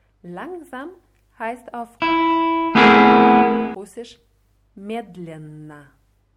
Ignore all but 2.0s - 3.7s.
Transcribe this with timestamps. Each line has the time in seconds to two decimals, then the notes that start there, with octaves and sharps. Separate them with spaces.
2.02 E4
2.75 A3 B3 C4 E4 G#4 A#4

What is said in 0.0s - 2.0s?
Langsam heißt auf